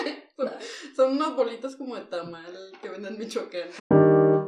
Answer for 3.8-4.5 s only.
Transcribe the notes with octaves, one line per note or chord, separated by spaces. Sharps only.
D#3 G3 D4